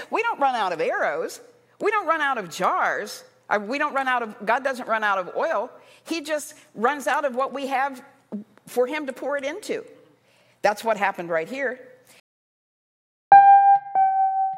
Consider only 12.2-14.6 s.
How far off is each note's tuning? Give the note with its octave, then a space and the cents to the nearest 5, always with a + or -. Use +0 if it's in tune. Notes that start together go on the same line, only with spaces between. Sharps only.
G5 +25
G5 -30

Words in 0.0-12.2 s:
We don't run out of arrows, we don't run out of jars. We don't run out of, God doesn't run out of oil. He just runs out of what we have for Him to pour it into. That's what happened right here.